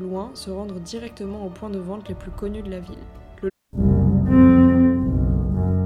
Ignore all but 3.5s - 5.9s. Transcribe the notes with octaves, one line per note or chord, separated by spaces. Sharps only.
F#1 C2
F2 C4
F#1 B1
F#2